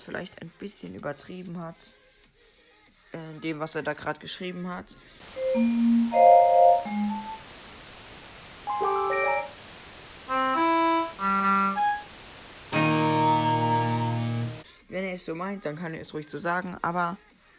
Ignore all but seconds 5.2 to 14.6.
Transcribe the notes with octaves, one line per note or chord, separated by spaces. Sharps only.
C5
A#3
C5 C#5 D#5 F5 A#5
G#3
A5
G#5 C6
G4 A4 G5 D6
E6
C#5 A#6 D7
D5 G#5 A#5
C4
E4
G3
G3
G#5
A#2 D#3 D#4 A#4 A#5